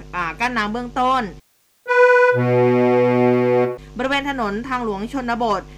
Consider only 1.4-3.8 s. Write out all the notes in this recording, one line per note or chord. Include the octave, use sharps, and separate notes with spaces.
B4
B2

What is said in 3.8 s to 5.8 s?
บริเวณถนนทางหลวงชนบท